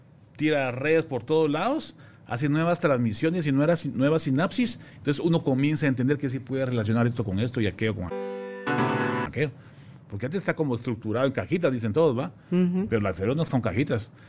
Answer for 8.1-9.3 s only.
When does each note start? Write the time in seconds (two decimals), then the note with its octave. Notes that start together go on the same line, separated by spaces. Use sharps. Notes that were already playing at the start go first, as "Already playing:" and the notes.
Already playing: G3 B3
8.67 B2 D3
8.78 A2 C3
8.89 B2
9.00 B2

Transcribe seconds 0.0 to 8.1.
tira redes por todos lados, hace nuevas transmisiones y nuevas, nuevas sinapsis. Entonces uno comienza a entender que sí puede relacionar esto con esto y aquello con